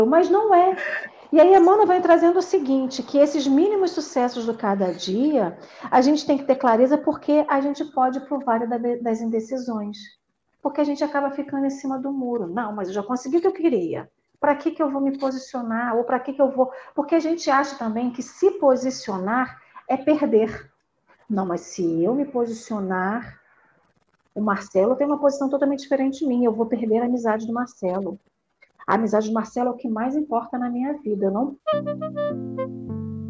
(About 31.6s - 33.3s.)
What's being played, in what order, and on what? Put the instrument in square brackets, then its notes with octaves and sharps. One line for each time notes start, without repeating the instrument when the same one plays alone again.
[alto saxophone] D#5
[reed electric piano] C3 G3 C4 D#4 [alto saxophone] D5
[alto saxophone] D5
D#5
D5
[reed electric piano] A#2 A3 C4 F4
[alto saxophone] C5
[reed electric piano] G2 D3 A3